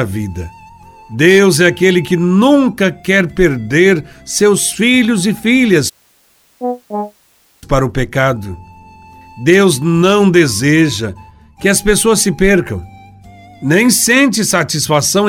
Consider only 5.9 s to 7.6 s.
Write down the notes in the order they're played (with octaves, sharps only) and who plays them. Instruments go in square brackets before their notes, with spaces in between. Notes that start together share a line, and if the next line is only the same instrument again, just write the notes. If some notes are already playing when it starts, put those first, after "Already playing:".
[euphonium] B3
G#3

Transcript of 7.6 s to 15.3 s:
para o pecado. Deus não deseja que as pessoas se percam, nem sente satisfação